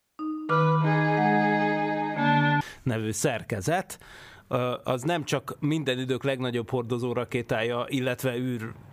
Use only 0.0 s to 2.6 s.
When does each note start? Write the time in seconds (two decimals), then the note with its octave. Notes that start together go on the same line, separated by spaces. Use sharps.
0.19 D#4
0.49 D#3 B4 D6 F6
0.81 D#4 G#4
1.17 G#3 F#5
1.62 G#5
2.16 D3 A#3 D4